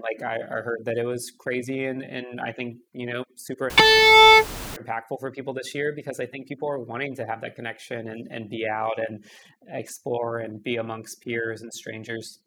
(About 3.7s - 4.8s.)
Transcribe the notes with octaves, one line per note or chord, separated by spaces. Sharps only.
A4